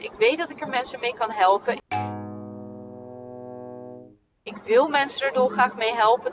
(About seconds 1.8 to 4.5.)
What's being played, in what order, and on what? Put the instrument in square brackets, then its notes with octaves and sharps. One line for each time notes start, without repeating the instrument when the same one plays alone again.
[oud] G#2 [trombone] B2 [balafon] F#5 G#5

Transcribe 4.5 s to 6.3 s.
Ik wil mensen er dolgraag mee helpen.